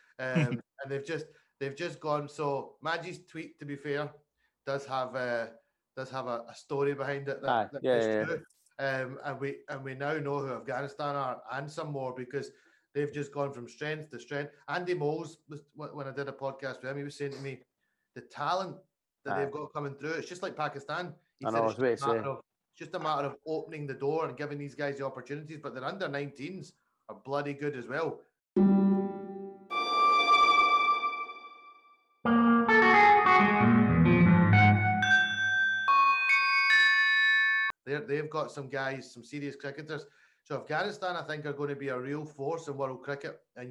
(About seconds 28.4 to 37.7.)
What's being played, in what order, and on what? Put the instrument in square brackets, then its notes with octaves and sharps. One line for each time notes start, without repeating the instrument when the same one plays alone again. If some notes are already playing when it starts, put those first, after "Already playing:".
[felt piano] G3
[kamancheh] D6
[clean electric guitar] A#3
A4
F#4
G#4
F#4
G#3
A#2
E2
F3
G#2
F#5
[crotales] G6
C#6
C#7
A6